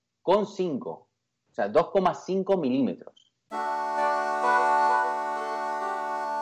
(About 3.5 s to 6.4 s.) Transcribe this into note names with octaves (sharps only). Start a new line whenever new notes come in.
A3 D4 F#4 E5
D5
B4
B4
A4
G4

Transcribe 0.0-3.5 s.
con 5. O sea, 2,5 milímetros.